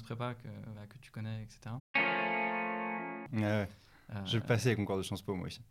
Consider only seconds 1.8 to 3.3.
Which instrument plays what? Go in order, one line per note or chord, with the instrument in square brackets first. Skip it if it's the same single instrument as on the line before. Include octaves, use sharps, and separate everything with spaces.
[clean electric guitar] F3 A3 A#3 C#4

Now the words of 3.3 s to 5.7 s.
Ouais. Euh, J'ai passé les concours de Sciences Po moi aussi.